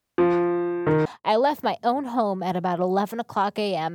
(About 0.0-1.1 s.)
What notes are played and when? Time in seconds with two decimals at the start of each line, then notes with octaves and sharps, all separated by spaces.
0.18 F3
0.87 D#3